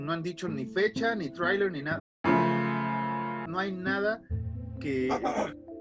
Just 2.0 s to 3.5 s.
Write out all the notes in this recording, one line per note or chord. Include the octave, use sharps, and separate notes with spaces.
F#2 C#3 F3 A3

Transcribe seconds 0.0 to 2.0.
No han dicho ni fecha, ni trailer, ni nada.